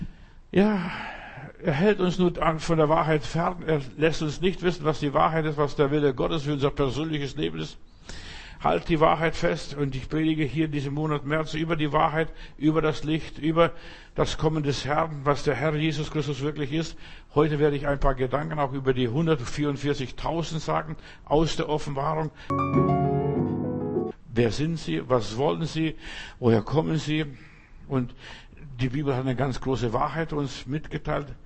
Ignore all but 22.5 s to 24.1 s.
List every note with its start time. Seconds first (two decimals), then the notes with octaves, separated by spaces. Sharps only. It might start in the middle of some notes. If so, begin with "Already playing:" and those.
Already playing: F#2 C#3 F#3 C#6
22.59 D6
22.73 D2 C#3 F#3 C#6
22.89 F5
23.04 G#4
23.20 A4
23.34 G#1 G#2 F3 B3
23.64 B4
23.80 G#4
23.94 F3 A3 F#4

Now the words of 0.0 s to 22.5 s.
ja, er hält uns nur von der Wahrheit fern, er lässt uns nicht wissen, was die Wahrheit ist, was der Wille Gottes für unser persönliches Leben ist. Halt die Wahrheit fest und ich predige hier diesen Monat März über die Wahrheit, über das Licht, über das Kommen des Herrn, was der Herr Jesus Christus wirklich ist. Heute werde ich ein paar Gedanken auch über die 144.000 sagen aus der Offenbarung.